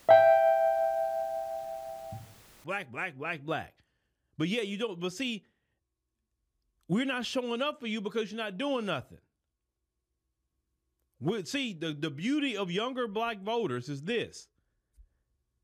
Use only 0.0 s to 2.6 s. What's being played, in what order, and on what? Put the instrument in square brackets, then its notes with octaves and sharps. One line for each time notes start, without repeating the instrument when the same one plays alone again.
[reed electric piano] E5 G5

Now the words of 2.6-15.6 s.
black, black, black, black. But yeah, you don't, but see, we're not showing up for you because you're not doing nothing. We, see, the, the beauty of younger black voters is this.